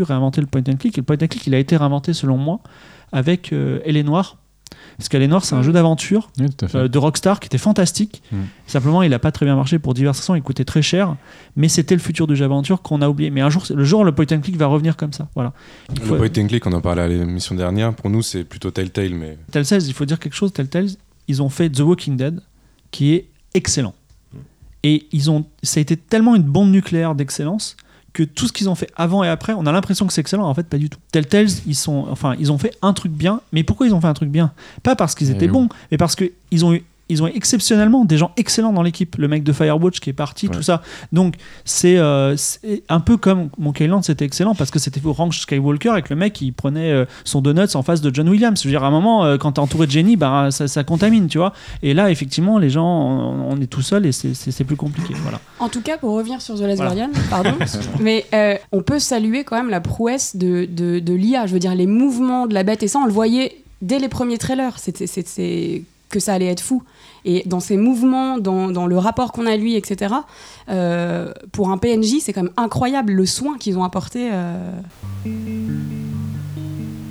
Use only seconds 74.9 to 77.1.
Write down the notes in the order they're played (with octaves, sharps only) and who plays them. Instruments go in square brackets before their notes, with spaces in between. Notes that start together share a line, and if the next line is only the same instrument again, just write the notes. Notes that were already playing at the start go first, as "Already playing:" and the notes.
[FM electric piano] G2
A3
A3
D3
A3
G2
D3
D#4
A3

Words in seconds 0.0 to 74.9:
réinventer le point and click. Et le point and click, il a été réinventé selon moi avec Elle est Noire. Parce est Noire, c'est un jeu d'aventure Oui, euh, de Rockstar qui était fantastique. Mm. Simplement, il n'a pas très bien marché pour diverses raisons. Il coûtait très cher, mais c'était le futur du jeu d'aventure qu'on a oublié. Mais un jour, le jour, le point and click va revenir comme ça. Voilà. Il faut- Le point and click, on en parlait à l'émission dernière. Pour nous, c'est plutôt Telltale, mais Telltale, il faut dire quelque chose. Telltale, ils ont fait The Walking Dead, qui est excellent. Et ils ont, ça a été tellement une bombe nucléaire d'excellence que tout ce qu'ils ont fait avant et après, on a l'impression que c'est excellent. En fait, pas du tout. Telltale, ils sont, enfin, ils ont fait un truc bien. Mais pourquoi ils ont fait un truc bien? Pas parce qu'ils étaient bons, mais parce que ils ont eu ils ont exceptionnellement des gens excellents dans l'équipe. Le mec de Firewatch qui est parti, Ouais. tout ça. Donc, c'est euh, c'est un peu comme Monkey Island, c'était excellent parce que c'était au Ranch Skywalker et que le mec il prenait euh, son donuts en face de John Williams. Je veux dire, à un moment, euh, quand t'es entouré de génie, bah, ça, ça contamine, tu vois. Et là, effectivement, les gens, on, on est tout seul et c'est- plus compliqué. Voilà. En tout cas, pour revenir sur The Last Voilà. Guardian, pardon, mais euh, on peut saluer quand même la prouesse de, de, de l'IA. Je veux dire, les mouvements de la bête et ça, on le voyait dès les premiers trailers. C'est que ça allait être fou. Et dans ses mouvements, dans, dans le rapport qu'on a à lui, etc., euh, pour un PNJ, c'est quand même incroyable le soin qu'ils ont apporté euh,